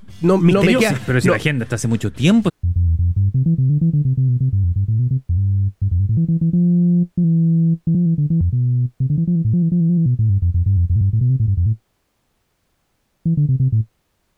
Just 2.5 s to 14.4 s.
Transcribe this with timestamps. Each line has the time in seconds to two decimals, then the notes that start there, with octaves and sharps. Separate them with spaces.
2.63 F2
2.76 F2
2.87 E2
2.99 F2
3.16 G2
3.34 C3
3.46 E3
3.58 C3
3.69 D3
3.81 E3
3.93 D3
4.05 C3
4.17 C3
4.29 B2
4.40 C3
4.53 G2
4.64 F2
4.76 G2
4.88 A2
4.99 B2
5.11 C3
5.29 F2
5.37 G2
5.82 G2
5.91 F2
6.00 G2
6.09 A2
6.17 E3
6.28 E3
6.41 E3
6.53 F3
7.17 F3
7.24 E3
7.87 E3
7.95 F3
8.06 E3
8.18 D3
8.30 E3
8.41 F2
8.53 B2
9.00 C3
9.10 D3
9.18 E3
9.27 F3
9.36 E3
9.45 A2
9.53 F3
9.62 E3
9.72 F3
9.81 E3
9.89 F3
9.97 E3
10.06 B2
10.19 A2
10.29 G2
10.42 F2
10.54 F2
10.66 G2
10.77 F2
10.90 F2
10.96 A2
11.01 G2
11.13 A2
11.21 B2
11.30 C3
11.40 A2
11.48 G2
11.57 F2
11.66 A2
13.25 E3
13.37 D3
13.49 C3
13.60 C3
13.72 A2